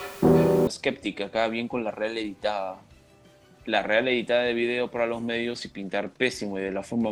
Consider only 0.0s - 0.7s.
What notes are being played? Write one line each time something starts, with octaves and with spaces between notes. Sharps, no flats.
E2 B2 G3 B3